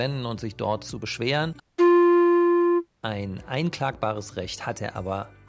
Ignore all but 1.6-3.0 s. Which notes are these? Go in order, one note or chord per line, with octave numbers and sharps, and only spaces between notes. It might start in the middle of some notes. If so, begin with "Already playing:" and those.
F4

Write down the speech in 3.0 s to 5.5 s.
Ein einklagbares Recht hat er aber